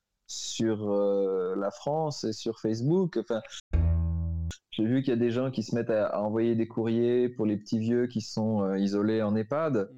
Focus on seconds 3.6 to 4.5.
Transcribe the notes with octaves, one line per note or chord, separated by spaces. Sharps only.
E2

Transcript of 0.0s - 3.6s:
sur euh, la France et sur Facebook. Enfin,